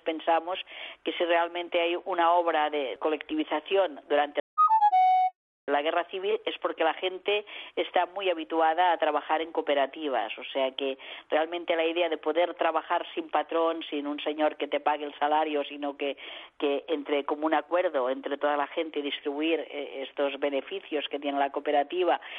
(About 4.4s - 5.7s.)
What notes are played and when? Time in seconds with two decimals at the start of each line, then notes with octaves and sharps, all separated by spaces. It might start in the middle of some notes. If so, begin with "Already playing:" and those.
4.58 D#6
4.69 A5
4.80 G#5
4.92 F#5